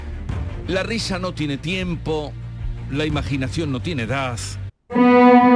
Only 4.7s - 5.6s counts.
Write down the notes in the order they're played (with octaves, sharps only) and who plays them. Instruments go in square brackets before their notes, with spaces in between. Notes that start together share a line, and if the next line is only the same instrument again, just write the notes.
[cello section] B3